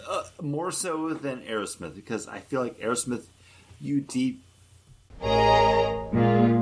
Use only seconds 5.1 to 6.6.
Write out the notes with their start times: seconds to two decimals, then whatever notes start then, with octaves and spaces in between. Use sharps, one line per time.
5.22 A1 G#4 A#4 C#5 D#5 A#5
6.13 A#2 G#3 A#3 F4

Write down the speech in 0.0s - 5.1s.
uh, more so than Arrowsmith because I feel like Arrowsmith, you deep,